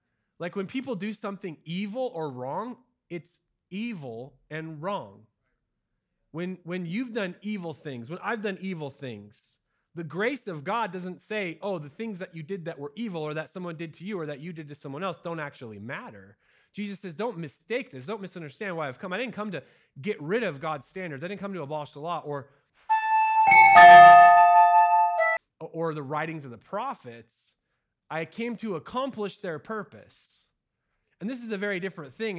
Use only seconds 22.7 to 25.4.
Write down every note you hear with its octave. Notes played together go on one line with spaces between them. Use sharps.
A5
G5 C#7
F5 D#6 A6
E5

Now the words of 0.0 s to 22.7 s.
like when people do something evil or wrong, it's evil and wrong. When, when you've done evil things, when I've done evil things, the grace of God doesn't say, oh, the things that you did that were evil or that someone did to you or that you did to someone else don't actually matter. Jesus says, don't mistake this. Don't misunderstand why I've come. I didn't come to get rid of God's standards. I didn't come to abolish the law or,